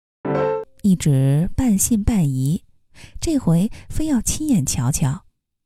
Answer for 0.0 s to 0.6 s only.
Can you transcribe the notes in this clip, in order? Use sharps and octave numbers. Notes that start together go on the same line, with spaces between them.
D3 G3 C4 E4
A4 C5